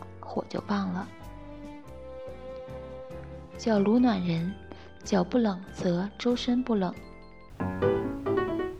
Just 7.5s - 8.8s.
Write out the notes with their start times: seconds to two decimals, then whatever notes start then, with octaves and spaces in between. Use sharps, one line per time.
7.60 F#2
7.82 A2 G4 B4
8.04 C#4
8.26 A2 E4 G4
8.37 F#4
8.48 E4
8.59 F#4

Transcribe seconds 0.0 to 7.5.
火就旺了。脚炉暖人，脚不冷则周身不冷。